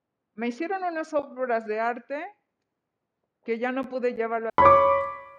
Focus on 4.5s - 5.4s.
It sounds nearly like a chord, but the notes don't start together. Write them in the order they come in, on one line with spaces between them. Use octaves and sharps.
B5 C#5 D6